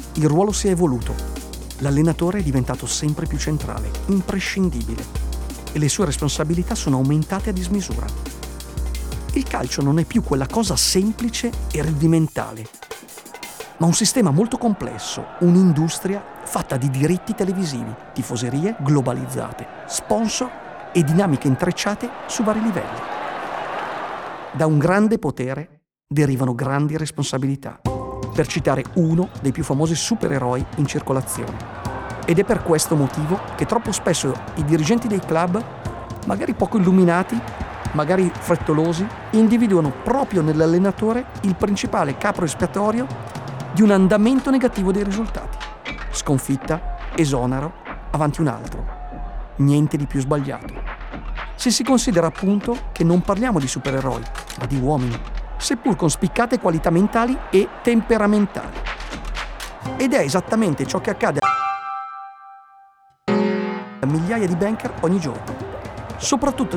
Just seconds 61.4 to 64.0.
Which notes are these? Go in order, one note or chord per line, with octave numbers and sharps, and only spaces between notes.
G5 D6 E6 F6 C7
B2 F#3 G#3 B3